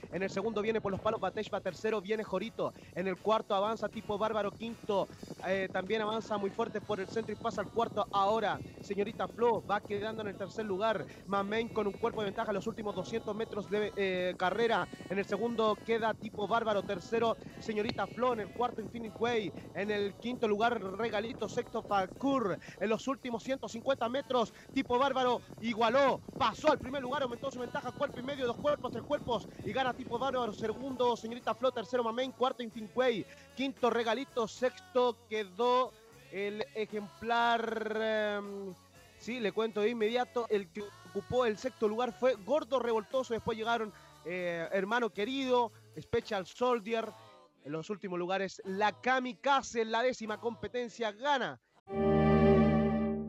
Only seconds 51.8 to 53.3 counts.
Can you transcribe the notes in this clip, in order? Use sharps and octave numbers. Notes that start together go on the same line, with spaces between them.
D#2 D#3 A3 G4 D5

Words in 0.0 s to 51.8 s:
En el segundo viene por los palos Bateshba, tercero viene Jorito. En el cuarto avanza tipo Bárbaro, quinto eh, también avanza muy fuerte por el centro y pasa al cuarto ahora. Señorita Flo va quedando en el tercer lugar. Mamen con un cuerpo de ventaja en los últimos 200 metros de eh, carrera. En el segundo queda tipo Bárbaro, tercero Señorita Flo. En el cuarto Infinite Way. En el quinto lugar Regalito, sexto Falcur. En los últimos 150 metros tipo Bárbaro igualó, pasó al primer lugar, aumentó su ventaja, cuerpo y medio, dos cuerpos, tres cuerpos y gana tipo Bárbaro, segundo Señorita Flo, tercero Mamen, cuarto Infinite Way, quinto Regalito, sexto quedó el ejemplar, em, sí, le cuento de inmediato, el que ocupó el sexto lugar fue Gordo Revoltoso, después llegaron eh, Hermano Querido, Special Soldier, en los últimos lugares la Kamikaze en la décima competencia gana